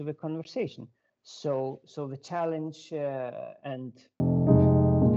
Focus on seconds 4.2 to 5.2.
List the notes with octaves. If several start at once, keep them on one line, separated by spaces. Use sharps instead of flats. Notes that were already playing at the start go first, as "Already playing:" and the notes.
Already playing: F1 F2 C3
F2 C3 G#3 D#4
A#2 G#3